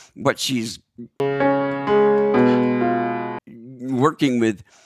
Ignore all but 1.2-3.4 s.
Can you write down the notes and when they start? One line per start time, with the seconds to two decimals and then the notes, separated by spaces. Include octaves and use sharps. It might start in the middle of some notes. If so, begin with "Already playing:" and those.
Already playing: C#3
1.40 C#4
1.87 G#3
2.34 B2
2.81 F4